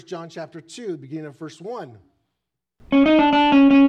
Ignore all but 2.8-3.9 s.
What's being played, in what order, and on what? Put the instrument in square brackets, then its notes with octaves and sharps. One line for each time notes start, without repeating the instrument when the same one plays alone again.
[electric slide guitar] C#4
D#4
D4
D4
C#4
C#4